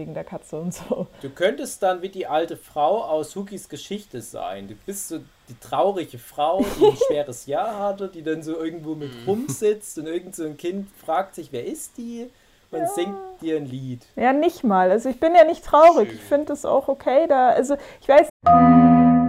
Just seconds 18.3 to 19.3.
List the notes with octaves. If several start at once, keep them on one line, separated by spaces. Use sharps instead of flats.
E2 B3 C4 F5 D#6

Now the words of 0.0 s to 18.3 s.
wegen der Katze und so. Du könntest dann wie die alte Frau aus Hukis Geschichte sein. Du bist so die traurige Frau, die ein schweres Jahr hatte, die dann so irgendwo mit rumsitzt und irgend so ein Kind fragt sich, wer ist die? Und singt dir ein Lied. Ja, nicht mal. Also ich bin ja nicht traurig. Schön. Ich finde es auch okay. Da, also ich weiß